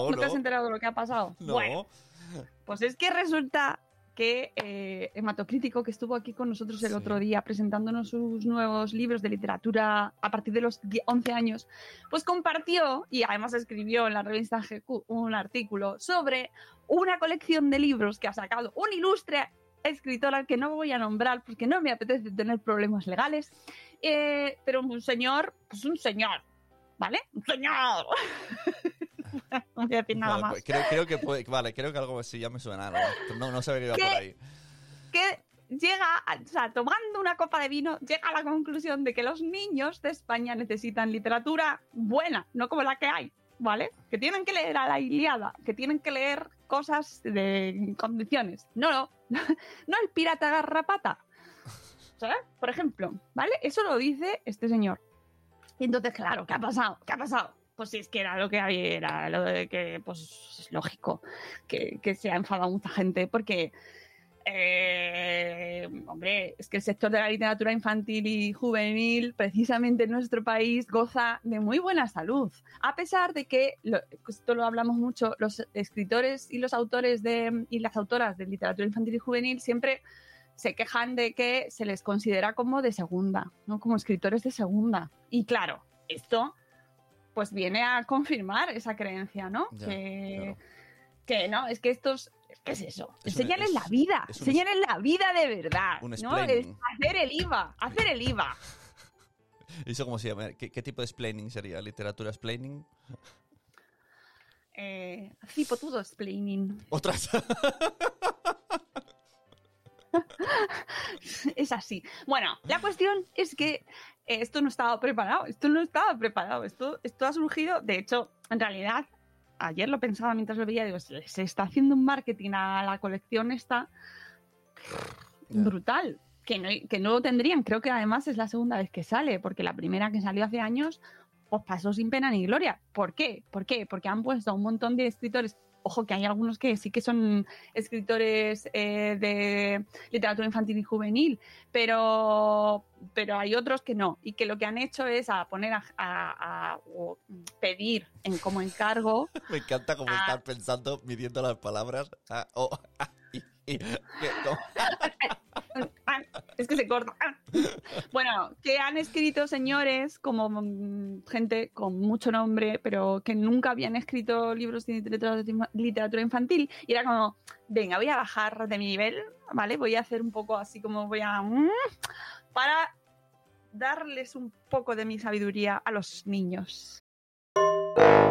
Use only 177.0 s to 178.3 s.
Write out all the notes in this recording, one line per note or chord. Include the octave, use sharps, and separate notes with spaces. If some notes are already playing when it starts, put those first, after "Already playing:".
G4 D#5 C6
G#1 A#4 B4 E5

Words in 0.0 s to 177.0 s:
No, te has enterado de lo que ha pasado. No. Bueno, pues es que resulta que eh, Hematocrítico, que estuvo aquí con nosotros el Sí. otro día presentándonos sus nuevos libros de literatura a partir de los 10 11 años, pues compartió y además escribió en la revista GQ un artículo sobre una colección de libros que ha sacado un ilustre escritor al que no voy a nombrar porque no me apetece tener problemas legales, eh, pero un señor, pues un señor, ¿vale? Un señor. no voy a decir nada Vale, más. pues creo, creo que puede, vale, creo que algo sí ya me suena. Pero no, no sabe que iba por ahí. que llega, o sea, tomando una copa de vino, llega a la conclusión de que los niños de España necesitan literatura buena, no como la que hay, ¿vale? Que tienen que leer a la Iliada, que tienen que leer cosas de condiciones. No, no, no el pirata garrapata. ¿Sabes? Por ejemplo, ¿vale? Eso lo dice este señor. Y entonces, claro, ¿qué ha pasado? ¿Qué ha pasado? Pues si es que era lo que había, era lo de que, pues es lógico que, se ha enfadado mucha gente, porque eh, hombre, es que el sector de la literatura infantil y juvenil, precisamente en nuestro país, goza de muy buena salud. A pesar de que, esto lo hablamos mucho, los escritores y los autores de, y las autoras de literatura infantil y juvenil siempre se quejan de que se les considera como de segunda, ¿no? Como escritores de segunda. Y claro, esto pues viene a confirmar esa creencia, ¿no? Ya, que, claro. que no, es que estos ¿Qué es eso? Es un- Enseñarles es- la vida, es un- enseñarles la vida de verdad. Un ¿no? Es hacer el IVA, hacer el IVA. ¿Eso cómo se llama? ¿Qué, qué tipo de explaining sería? ¿Literatura explaining? Eh, cipotudo explaining. Otras. es así. Bueno, la cuestión es que eh, esto no estaba preparado, esto no estaba preparado, esto, esto ha surgido, de hecho, en realidad, ayer lo pensaba mientras lo veía, digo, se, está haciendo un marketing a la colección esta brutal, que no, que no lo tendrían, creo que además es la segunda vez que sale, porque la primera que salió hace años, pues pasó sin pena ni gloria. ¿Por qué? ¿Por qué? Porque han puesto a un montón de escritores. Ojo que hay algunos que sí que son escritores eh, de literatura infantil y juvenil, pero, pero hay otros que no. Y que lo que han hecho es a poner a, a- a- o pedir en como encargo Me encanta cómo Ah. estar pensando, midiendo las palabras. Ah, oh, ah, es que se corta. Bueno, que han escrito señores como mm, gente con mucho nombre, pero que nunca habían escrito libros de literatura, infantil. Y era como, venga, voy a bajar de mi nivel, ¿vale? Voy a hacer un poco así como voy a... mm, para darles un poco de mi sabiduría a los niños.